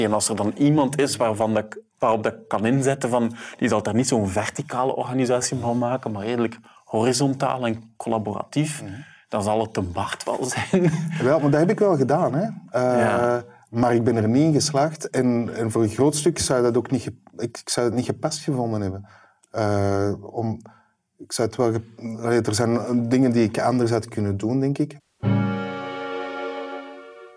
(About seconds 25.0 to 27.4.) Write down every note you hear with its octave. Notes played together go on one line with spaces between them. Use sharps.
A2 C#3 G3 C#4 F#4 A#4 D5